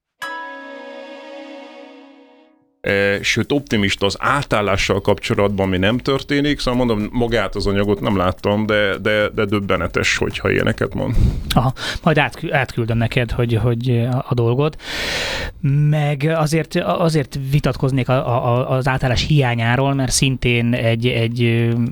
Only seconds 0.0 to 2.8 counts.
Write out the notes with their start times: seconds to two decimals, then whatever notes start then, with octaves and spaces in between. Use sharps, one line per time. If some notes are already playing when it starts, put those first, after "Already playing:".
0.22 B3 C#4 D#4 C#5 B5 E6 G#6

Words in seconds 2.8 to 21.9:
sőt optimista az átállással kapcsolatban, ami nem történik, szóval mondom, magát az anyagot nem láttam hallottam, de, de, de döbbenetes, hogyha ilyeneket mond. Aha, majd át, átküldöm neked, hogy, hogy a dolgot. Meg azért, azért vitatkoznék a, a, az átállás hiányáról, mert szintén egy, egy